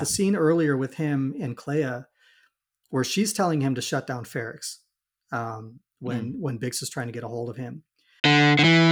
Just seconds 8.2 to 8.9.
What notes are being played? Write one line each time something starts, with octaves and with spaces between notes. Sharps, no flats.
D3
D3
E3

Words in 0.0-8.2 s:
the scene earlier with him and Kleya where she's telling him to shut down Ferrix um, when Mm. when Bix is trying to get a hold of him,